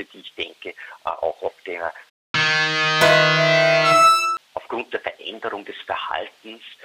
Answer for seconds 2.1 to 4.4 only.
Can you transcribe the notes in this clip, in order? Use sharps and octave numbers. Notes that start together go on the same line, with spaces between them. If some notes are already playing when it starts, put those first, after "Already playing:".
D#3
E4 F4 B4 D#5
E5
E6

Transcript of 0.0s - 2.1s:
die ich denke, äh, auch auf der